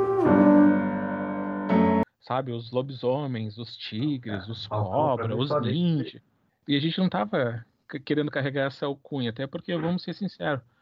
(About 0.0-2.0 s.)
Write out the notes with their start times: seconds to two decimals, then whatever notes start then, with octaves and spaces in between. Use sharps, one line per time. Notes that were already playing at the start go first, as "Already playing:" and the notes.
Already playing: A#2 G4
0.25 G1 G2 D3 F#3 D4
1.69 F#2 F#3 A3